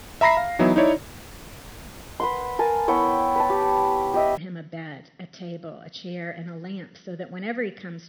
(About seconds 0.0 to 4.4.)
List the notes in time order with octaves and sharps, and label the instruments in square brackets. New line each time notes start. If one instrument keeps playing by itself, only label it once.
[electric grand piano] E5 A#5 B5 A#6 C7
F5
E3 F#3 B3 D#4 E4
D#4 E4 C#5 D5
[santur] B4 F#5 C6
A#4 G#5 A5
B3 E4 C#5 G5
B4 A5
G4
G4 D#5 E5